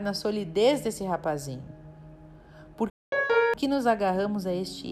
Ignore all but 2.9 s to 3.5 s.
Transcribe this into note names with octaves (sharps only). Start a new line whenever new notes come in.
C#5
A#4